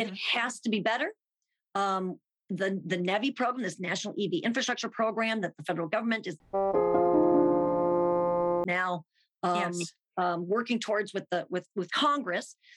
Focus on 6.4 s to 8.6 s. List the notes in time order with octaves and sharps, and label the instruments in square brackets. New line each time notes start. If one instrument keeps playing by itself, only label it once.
[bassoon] G3
[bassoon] F3 [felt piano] G#4
[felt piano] F4
D#4
D4